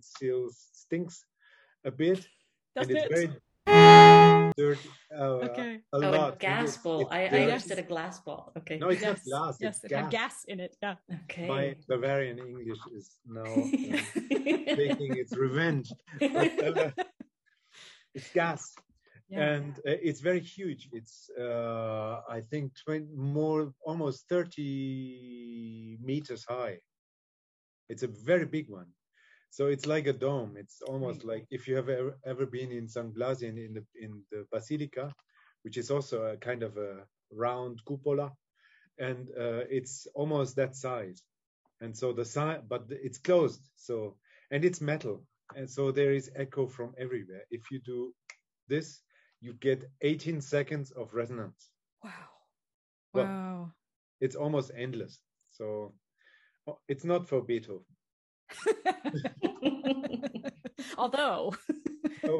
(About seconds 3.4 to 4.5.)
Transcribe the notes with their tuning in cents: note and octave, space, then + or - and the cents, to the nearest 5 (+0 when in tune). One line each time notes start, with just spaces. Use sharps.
E3 -5 G#4 +0